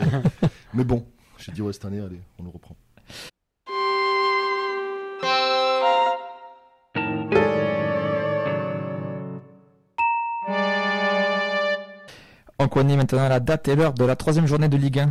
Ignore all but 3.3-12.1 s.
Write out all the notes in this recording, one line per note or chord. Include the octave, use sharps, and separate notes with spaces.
G4 C6
C4 E6
F5 A#5
F2 A2 D#3 A#4 A5
F#2 G#3 C#4 A4 C#5 D5 G#5
C#3 F#3
A#5 E7
G3 G#3 D5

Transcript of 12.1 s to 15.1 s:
On connaît maintenant la date et l'heure de la troisième journée de Ligue 1.